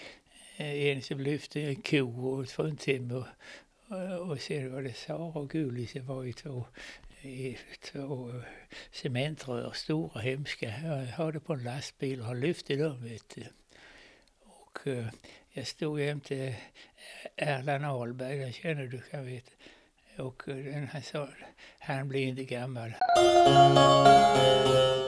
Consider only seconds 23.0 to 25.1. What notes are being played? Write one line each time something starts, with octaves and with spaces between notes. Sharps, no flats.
F#5
F5
F4 D#5
F5
C#3
F5
C#4 D#5
G#3 F5
C3
C3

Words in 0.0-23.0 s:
eh, en som lyfte en ko och ett fruntimmer och sen var det Sara och Gullis, det var ju två, två cementrör, stora hemska. Jag hade på en lastbil och han lyfte dem vet du. Och eh, jag stod jämte Erland Ahlberg, den känner du kan veta. Och eh, den, han sa, han blir inte gammal,